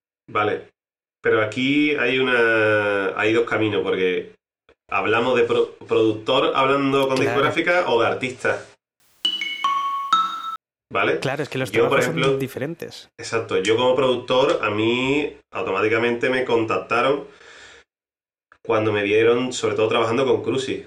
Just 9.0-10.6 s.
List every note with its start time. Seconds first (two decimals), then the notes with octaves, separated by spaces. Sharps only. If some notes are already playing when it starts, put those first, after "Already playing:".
9.25 F#7
9.41 C#7
9.64 C#6
10.13 E6